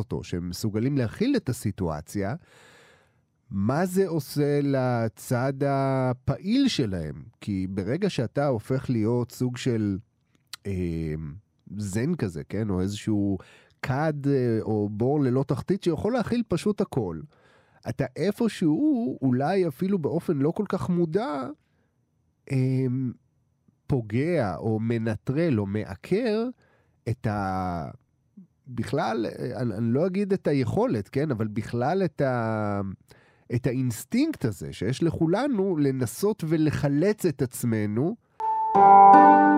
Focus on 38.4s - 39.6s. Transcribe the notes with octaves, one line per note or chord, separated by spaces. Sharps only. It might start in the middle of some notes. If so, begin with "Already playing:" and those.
Already playing: A4
G3
D4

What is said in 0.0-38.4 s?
אותו, שהם מסוגלים להכיל את הסיטואציה. מה זה עושה לצד הפעיל שלהם? כי ברגע שאתה הופך להיות סוג של אה, זן כזה, כן? או איזשהו כד אה, או בור ללא תחתית שיכול להכיל פשוט הכל. אתה איפשהו, אולי אפילו באופן לא כל כך מודע, אה, פוגע או מנטרל או מעקר את ה... בכלל, אה, אני, אני לא אגיד את היכולת, כן? אבל בכלל את ה... את האינסטינקט הזה שיש לכולנו לנסות ולחלץ את עצמנו